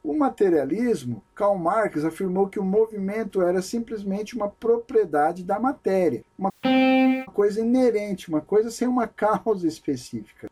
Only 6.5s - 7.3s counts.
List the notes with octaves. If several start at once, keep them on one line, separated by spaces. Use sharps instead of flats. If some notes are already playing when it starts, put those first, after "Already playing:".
C4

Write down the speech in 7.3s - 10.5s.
coisa inerente, uma coisa sem uma causa específica.